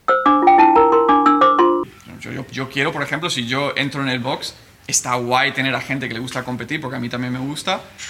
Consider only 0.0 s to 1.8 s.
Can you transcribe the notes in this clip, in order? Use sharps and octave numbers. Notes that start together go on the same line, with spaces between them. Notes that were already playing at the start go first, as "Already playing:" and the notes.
C5 E6
D4 D6
F4 G5
E4 A5
A#4 A#5
A#4 C6
D4 D6
D4 E6
C5 D6
F4 C6